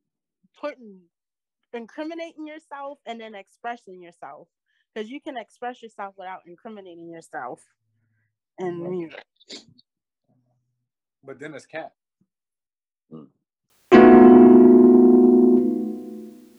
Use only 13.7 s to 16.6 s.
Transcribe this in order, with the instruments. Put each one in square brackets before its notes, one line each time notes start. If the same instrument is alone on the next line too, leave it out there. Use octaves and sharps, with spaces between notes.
[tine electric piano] A3 B3 D#4 F4 F#4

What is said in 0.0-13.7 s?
putting incriminating yourself and then expressing yourself. Because you can express yourself without incriminating yourself in music. But then it's cat. Mm.